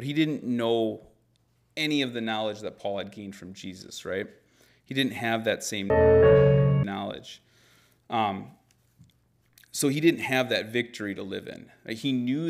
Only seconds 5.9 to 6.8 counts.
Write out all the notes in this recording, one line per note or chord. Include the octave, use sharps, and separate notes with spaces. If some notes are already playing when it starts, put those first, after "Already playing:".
Already playing: E2 B2 A3 C#4 A4 C#5 D#5
C#2 C#3 F#3 C#5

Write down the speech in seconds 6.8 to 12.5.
knowledge. Um, so he didn't have that victory to live in. He knew